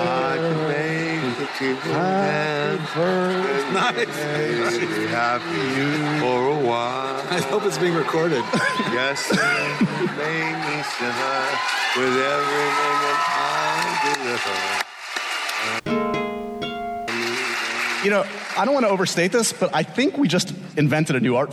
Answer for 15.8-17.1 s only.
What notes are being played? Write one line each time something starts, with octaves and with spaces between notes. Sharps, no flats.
G#3 A#3 A4
G#4
F5 C#6